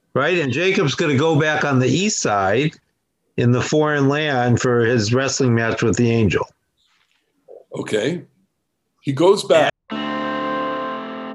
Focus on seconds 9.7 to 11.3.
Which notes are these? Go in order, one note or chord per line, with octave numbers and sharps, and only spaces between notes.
D2 A3 C4 C5